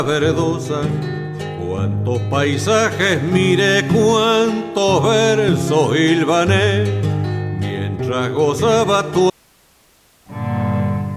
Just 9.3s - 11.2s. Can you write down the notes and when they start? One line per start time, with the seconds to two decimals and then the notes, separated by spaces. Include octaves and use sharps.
10.30 G2 A#2 D3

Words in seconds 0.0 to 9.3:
verdosa, cuántos paisajes miré, cuántos versos hilvané, mientras gozaba tu